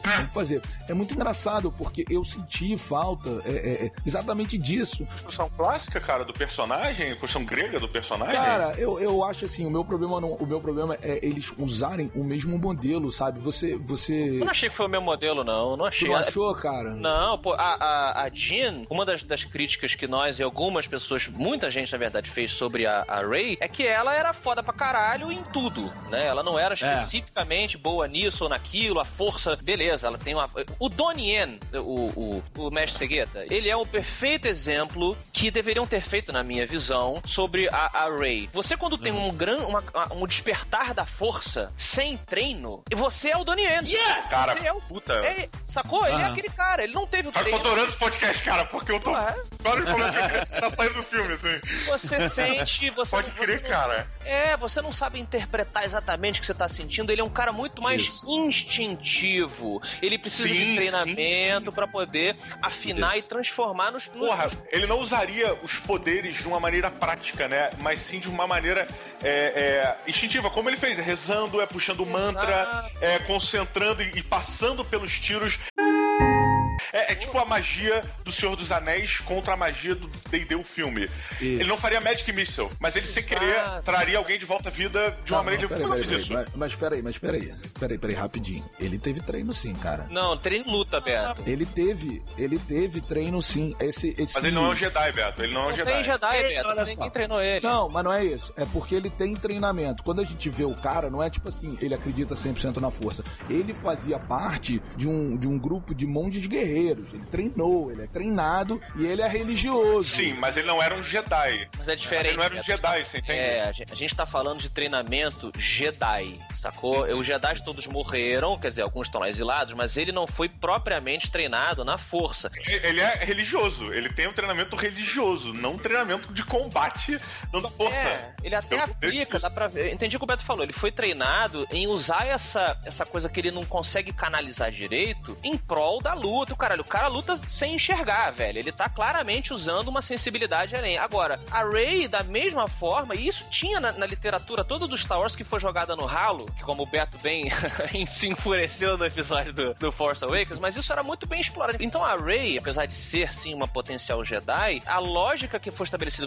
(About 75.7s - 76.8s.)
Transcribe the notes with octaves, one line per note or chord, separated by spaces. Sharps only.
D#4 G#4
G#1 C#2 C4 A#5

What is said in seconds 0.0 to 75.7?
Vamos fazer. É muito engraçado, porque eu senti falta é, é, é, exatamente disso. construção clássica, cara, do personagem, construção grega do personagem. Cara, eu, eu acho assim, o meu problema não, o meu problema é eles usarem o mesmo modelo, sabe? Você você Eu não achei que foi o meu modelo, não. Não tu achei. não achou, cara? Não, pô, a, a, a Jean, uma das, das críticas que nós e algumas pessoas, muita gente na verdade, fez sobre a, a Ray é que ela era foda pra caralho em tudo, né? Ela não era especificamente boa nisso ou naquilo, a força, beleza, ela tem uma. O Donnie Yen, o, o, o mestre Segueta, ele é um perfeito exemplo que deveriam ter feito, na minha visão, sobre a, a Ray. Você, quando tem um gran, uma- um despertar da força sem treino, você é o Donnie Yen. Cara, Você é o puta. é, sacou? Ele é aquele cara, ele não teve o Cara, eu tô treino. adorando esse podcast, cara, porque eu tô. Ué. Vários problemas que tá saindo do filme, assim. Você sente, você Pode não- crer, você não- cara. É, você não sabe interpretar exatamente o que você tá sentindo. Ele é um cara muito mais Isso. instintivo. Ele precisa Sim, de treinamento sim, pra poder afinar Isso. e transformar nos. nos- Porra, ele não usaria os poderes de uma maneira prática, né? Mas sim de uma maneira é, é, instintiva, como ele fez, rezando, é puxando mantra, é concentrando e, e passando pelos tiros.